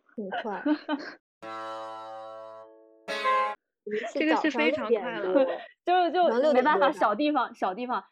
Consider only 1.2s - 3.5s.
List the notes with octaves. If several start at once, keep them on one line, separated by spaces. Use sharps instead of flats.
A2
G#3 A3 C#4
C5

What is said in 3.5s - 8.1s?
这个是非常快了，就就没办法，小地方小地方。